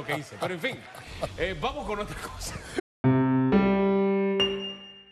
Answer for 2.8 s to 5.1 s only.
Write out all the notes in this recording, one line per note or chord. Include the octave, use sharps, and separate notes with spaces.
C3
G3
F7